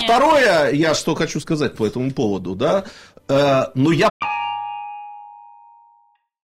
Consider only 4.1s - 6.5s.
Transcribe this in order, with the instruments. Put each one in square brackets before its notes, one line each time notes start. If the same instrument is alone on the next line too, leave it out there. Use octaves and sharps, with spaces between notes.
[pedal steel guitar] G#5 A#5 D6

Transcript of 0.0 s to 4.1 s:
второе, я что хочу сказать по этому поводу, да, но я